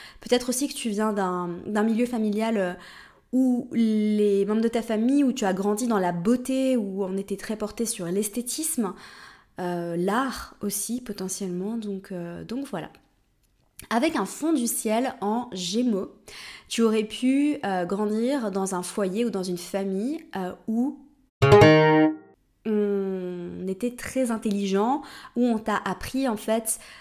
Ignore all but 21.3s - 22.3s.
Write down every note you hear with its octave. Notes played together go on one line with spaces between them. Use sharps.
C#3
G#3
D#3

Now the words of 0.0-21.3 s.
Peut-être aussi que tu viens d'un milieu familial où les membres de ta famille, où tu as grandi dans la beauté, où on était très porté sur l'esthétisme, l'art aussi potentiellement. Donc, donc voilà. Avec un fond du ciel en gémeaux, tu aurais pu euh, grandir dans un foyer ou dans une famille euh, où